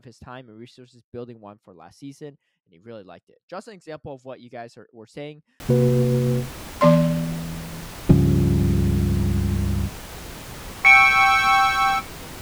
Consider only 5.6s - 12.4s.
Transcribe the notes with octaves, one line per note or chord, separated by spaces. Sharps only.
C3 A#3 F#4 B4
E3 B3 D5 C6
C#2 G2 C#3 F3
G5 C#6 E6 C#7 D7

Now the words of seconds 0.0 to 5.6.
of his time and resources building one for last season, and he really liked it. Just an example of what you guys are, were saying.